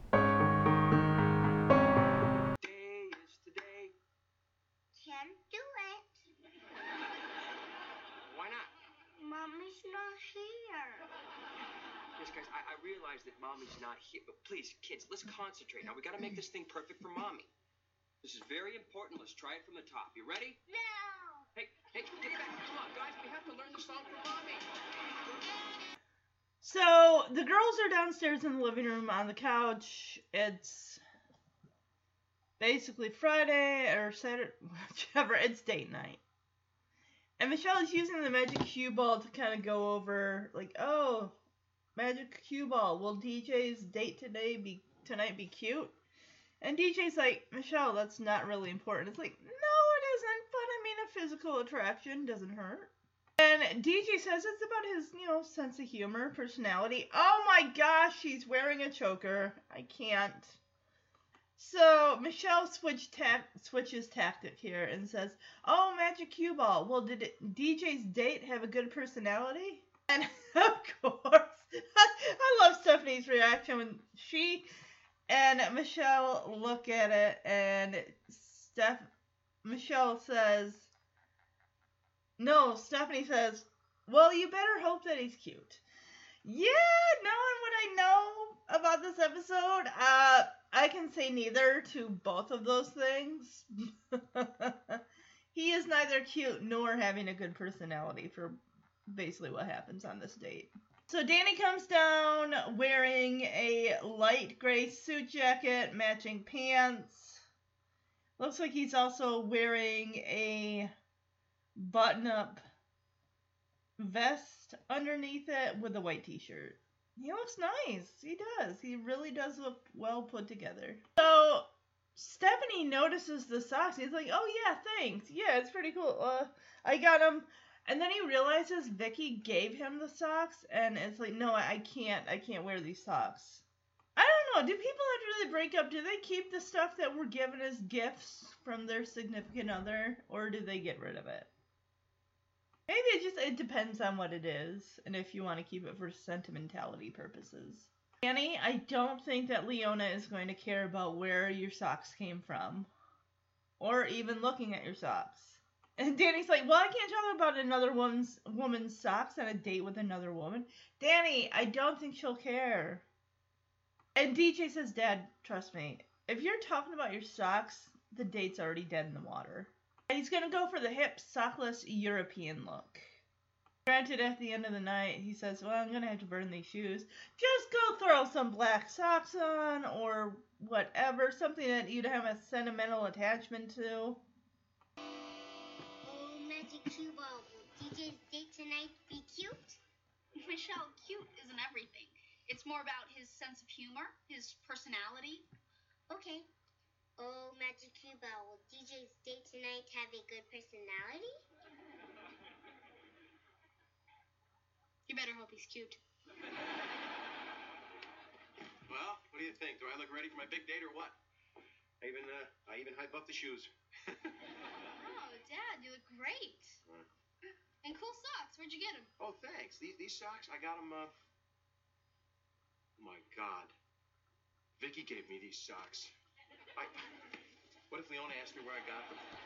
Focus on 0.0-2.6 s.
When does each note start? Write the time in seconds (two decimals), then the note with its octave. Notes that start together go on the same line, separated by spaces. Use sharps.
0.13 G#2 C#4 C#5
0.40 D#3
0.66 D#3
0.92 D#3
1.18 G#2
1.44 G#2
1.70 F2 C#4 C#5
1.96 C3
2.22 C3